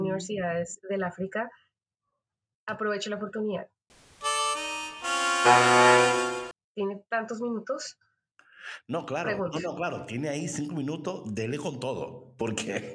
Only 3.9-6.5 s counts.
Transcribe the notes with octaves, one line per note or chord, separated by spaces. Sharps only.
A4 D5
D#4
C4 C#4 F4
B2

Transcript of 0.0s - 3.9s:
universidades del África. Aproveche la oportunidad.